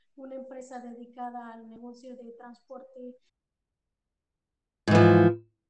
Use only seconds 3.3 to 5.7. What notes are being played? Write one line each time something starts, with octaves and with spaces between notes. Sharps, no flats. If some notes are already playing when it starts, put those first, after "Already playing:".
G#2 E3 F3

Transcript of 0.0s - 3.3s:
una empresa dedicada al negocio de transporte